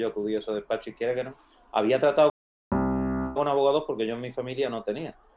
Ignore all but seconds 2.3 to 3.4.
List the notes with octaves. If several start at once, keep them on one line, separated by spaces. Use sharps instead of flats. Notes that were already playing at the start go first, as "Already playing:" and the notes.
C2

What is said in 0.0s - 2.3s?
yo acudí a esos despachos y quiera que no. Había tratado